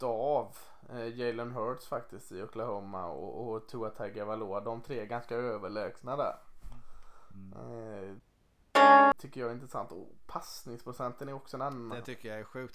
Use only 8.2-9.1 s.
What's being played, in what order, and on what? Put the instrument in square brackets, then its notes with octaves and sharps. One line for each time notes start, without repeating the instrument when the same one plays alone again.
[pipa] D3 G#3 C#4